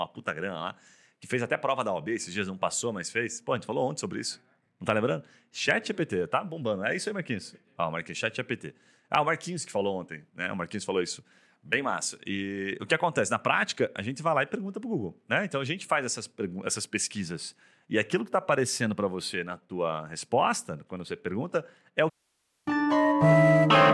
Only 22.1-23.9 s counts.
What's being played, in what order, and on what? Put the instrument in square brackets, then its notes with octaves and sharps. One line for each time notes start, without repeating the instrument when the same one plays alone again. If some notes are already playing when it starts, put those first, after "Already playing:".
[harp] D4 A5 A6
[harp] C#5 B5 C6 [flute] D#5
[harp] D#3 [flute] E5
[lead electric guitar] A3 C4 [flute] C#5 [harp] D#6 D#7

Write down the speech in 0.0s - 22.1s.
uma puta grana lá, que fez até prova da OAB, esses dias não passou, mas fez. Pô, a gente falou ontem sobre isso. Não tá lembrando? Chat GPT, tá bombando. É isso aí, Marquinhos. Ah, o Marquinhos, Chat GPT. Ah, o Marquinhos que falou ontem, né? O Marquinhos falou isso. Bem massa. E o que acontece? Na prática, a gente vai lá e pergunta para o Google. Né? Então a gente faz essas, essas pesquisas. E aquilo que está aparecendo para você na tua resposta, quando você pergunta, é o